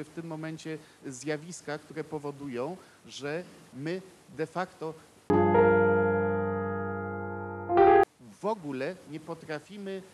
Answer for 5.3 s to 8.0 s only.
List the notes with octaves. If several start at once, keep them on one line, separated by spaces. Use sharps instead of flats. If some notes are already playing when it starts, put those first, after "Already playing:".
Already playing: G2 F3 G#4
A#4
F4
G4
G#4